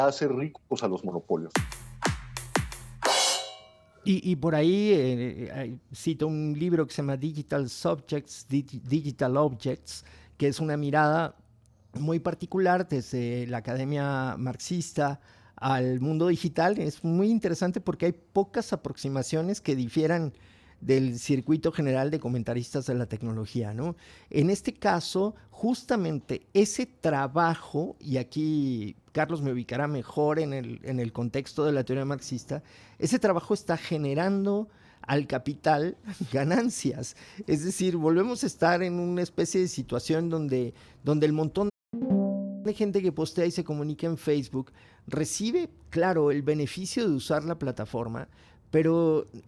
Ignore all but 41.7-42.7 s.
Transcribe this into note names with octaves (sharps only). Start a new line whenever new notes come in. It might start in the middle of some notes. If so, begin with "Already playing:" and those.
A#3
C4
G3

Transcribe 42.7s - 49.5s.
de gente que postea y se comunica en Facebook recibe, claro, el beneficio de usar la plataforma, pero